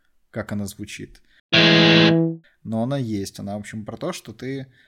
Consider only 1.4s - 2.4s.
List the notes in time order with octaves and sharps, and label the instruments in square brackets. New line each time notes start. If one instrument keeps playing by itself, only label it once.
[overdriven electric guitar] A2 G#3 [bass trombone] E3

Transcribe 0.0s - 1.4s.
как она звучит,